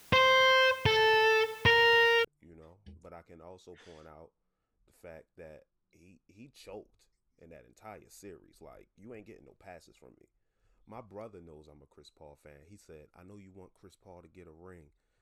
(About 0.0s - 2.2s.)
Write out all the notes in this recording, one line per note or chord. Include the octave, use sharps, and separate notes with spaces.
C5
A4
A#4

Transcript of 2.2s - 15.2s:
you know, but I can also point out the fact that he he choked in that entire series. Like you ain't getting no passes from me. My brother knows I'm a Chris Paul fan. He said, "I know you want Chris Paul to get a ring,